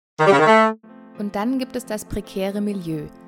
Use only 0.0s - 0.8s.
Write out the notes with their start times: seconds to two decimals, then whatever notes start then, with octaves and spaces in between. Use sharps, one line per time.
0.18 D#3
0.25 G3
0.32 C#3
0.39 D#3
0.46 A3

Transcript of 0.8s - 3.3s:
Und dann gibt es das prekäre Milieu,